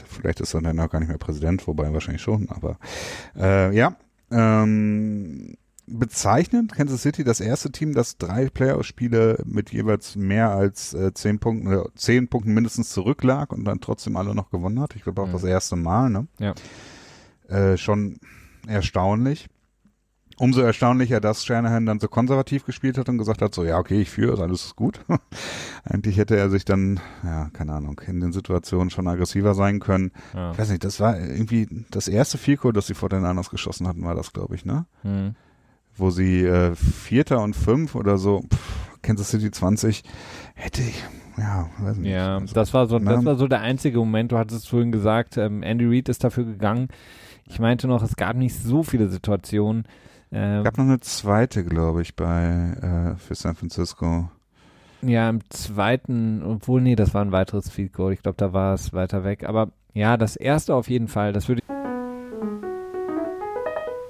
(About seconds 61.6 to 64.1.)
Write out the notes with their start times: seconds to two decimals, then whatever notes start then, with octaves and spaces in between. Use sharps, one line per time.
61.69 C#4
61.85 B3
62.32 A3
62.42 G#3
62.63 F#4
62.94 F#4
63.08 D#4
63.16 E4
63.24 F#4
63.41 G#4
63.56 B4
63.66 D#5
63.76 D#5
63.87 B4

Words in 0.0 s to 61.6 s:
Vielleicht ist er dann auch gar nicht mehr Präsident, wobei wahrscheinlich schon, aber äh, ja. Ähm, bezeichnend, Kansas City, das erste Team, das drei Playoff-Spiele mit jeweils mehr als äh, zehn Punkten, äh, zehn Punkten mindestens zurücklag und dann trotzdem alle noch gewonnen hat. Ich glaube auch Mhm. das erste Mal, ne? Ja. Äh, schon erstaunlich. Umso erstaunlicher, dass Shanahan dann so konservativ gespielt hat und gesagt hat, so, ja, okay, ich führe, alles ist gut. Eigentlich hätte er sich dann, ja, keine Ahnung, in den Situationen schon aggressiver sein können. Ja. Ich weiß nicht, das war irgendwie das erste Fico, das sie vor den Anders geschossen hatten, war das, glaube ich, ne? Hm. Wo sie äh, Vierter und Fünf oder so, pff, Kansas City 20, hätte ich, ja, weiß nicht. Ja, Also, das war so, das ne? war so der einzige Moment. Du hattest es vorhin gesagt, ähm, Andy Reid ist dafür gegangen. Ich meinte noch, es gab nicht so viele Situationen. Ähm, gab noch eine zweite, glaube ich, bei äh, für San Francisco. Ja, im zweiten, obwohl, nee, das war ein weiteres Field Goal. Ich glaube, da war es weiter weg. Aber ja, das erste auf jeden Fall, das würde